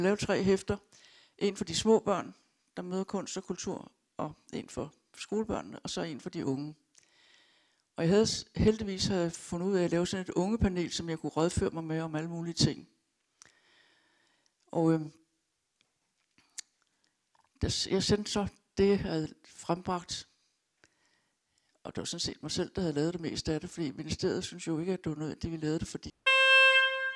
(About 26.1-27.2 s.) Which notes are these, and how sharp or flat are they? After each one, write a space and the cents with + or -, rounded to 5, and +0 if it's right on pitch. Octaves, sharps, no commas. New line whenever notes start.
C5 +20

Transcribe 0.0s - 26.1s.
lave tre hæfter. En for de små børn, der møder kunst og kultur, og en for skolebørnene, og så en for de unge. Og jeg havde heldigvis havde fundet ud af at lave sådan et unge panel, som jeg kunne rådføre mig med om alle mulige ting. Og øh, jeg sendte så det, jeg havde frembragt og det var sådan set mig selv, der havde lavet det mest af det, fordi ministeriet synes jo ikke, at det var noget, de ville lave det, fordi